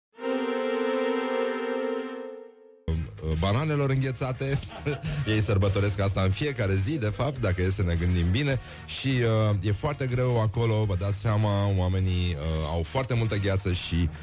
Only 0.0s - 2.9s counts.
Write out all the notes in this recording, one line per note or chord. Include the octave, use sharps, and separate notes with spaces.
B3 C4 G4 A4 A#4